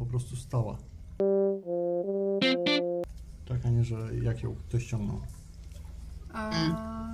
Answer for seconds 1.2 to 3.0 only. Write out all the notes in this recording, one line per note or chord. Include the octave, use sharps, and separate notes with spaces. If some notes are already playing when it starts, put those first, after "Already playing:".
Already playing: G3
F3
G3
F3 C4
D4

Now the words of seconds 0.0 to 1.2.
prostu stała.